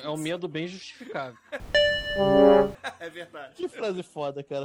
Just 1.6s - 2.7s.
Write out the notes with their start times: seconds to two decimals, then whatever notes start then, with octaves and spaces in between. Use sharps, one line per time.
1.75 D5
2.18 C#3 G3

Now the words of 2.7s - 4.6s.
É verdade. Que frase foda, cara.